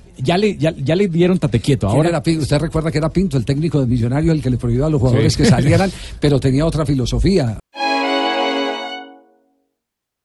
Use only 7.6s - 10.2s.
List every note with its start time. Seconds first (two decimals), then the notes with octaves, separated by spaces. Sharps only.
7.77 A#3 C#4 E4 G#4 G#5
8.06 F#5